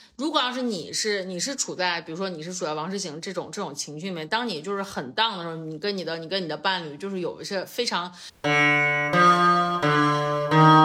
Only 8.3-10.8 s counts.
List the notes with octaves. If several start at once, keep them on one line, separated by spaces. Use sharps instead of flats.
D3
F3
D3
D#3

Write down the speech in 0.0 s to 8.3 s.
如果要是你是你是处在比如说你是处在王诗行这种这种情绪里面，当你就是很荡的时候，你跟你的你跟你的伴侣就是有一些非常